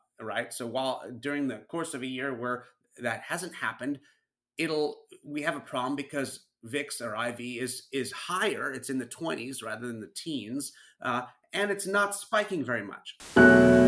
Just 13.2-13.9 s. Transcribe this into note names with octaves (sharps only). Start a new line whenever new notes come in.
E2 B2 F#3 A3 F#6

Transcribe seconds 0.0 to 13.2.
right? So while during the course of a year where that hasn't happened, it'll we have a problem because VIX or IV is is higher. It's in the 20s rather than the teens, uh, and it's not spiking very much,